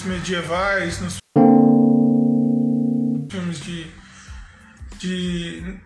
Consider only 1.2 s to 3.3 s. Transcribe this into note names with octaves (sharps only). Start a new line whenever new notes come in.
D3 A#3 C4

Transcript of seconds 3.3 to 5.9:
filmes de, de,